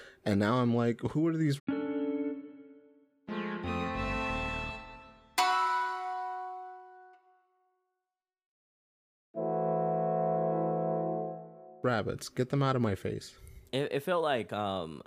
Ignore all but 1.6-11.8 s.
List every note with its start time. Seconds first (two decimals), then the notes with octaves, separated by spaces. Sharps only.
1.68 C#4 D4 A4
3.29 F3 G#3 A3
3.64 F2 A3 C4 D#6
3.95 G1 E5 A5
4.29 D#1
5.38 F#4 F#5 B5 E6
9.36 E3 A3 E4 F#4 C5